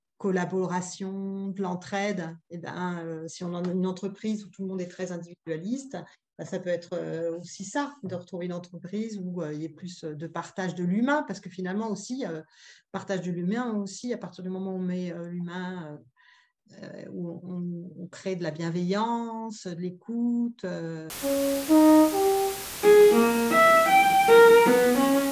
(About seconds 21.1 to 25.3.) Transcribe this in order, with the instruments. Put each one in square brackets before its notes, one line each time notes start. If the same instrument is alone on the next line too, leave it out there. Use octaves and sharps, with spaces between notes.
[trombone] C#4
D#4
G4
[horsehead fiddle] G#4
A#3
E5
G5
A#4
B3
C#4